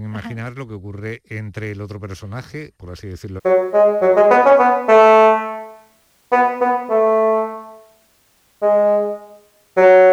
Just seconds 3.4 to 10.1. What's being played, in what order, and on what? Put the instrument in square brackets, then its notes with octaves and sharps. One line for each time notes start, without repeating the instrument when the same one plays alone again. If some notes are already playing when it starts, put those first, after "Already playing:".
[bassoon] F#3
G#3
F#3
G#3
B3
C#4
B3
A3
B3
B3
A3
G#3
F#3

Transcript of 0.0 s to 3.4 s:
imaginar, lo que ocurre entre el otro personaje, por así decirlo,